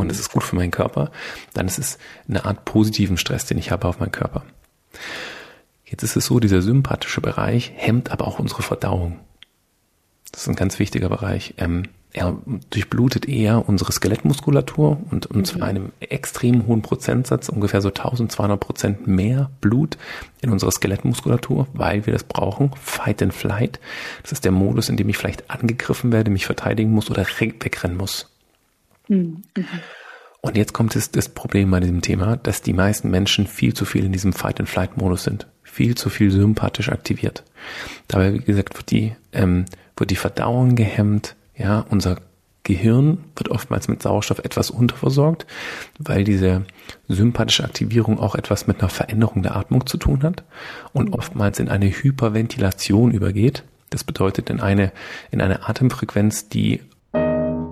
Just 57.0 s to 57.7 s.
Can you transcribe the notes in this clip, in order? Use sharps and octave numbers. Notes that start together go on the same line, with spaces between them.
E2 D#3 D#5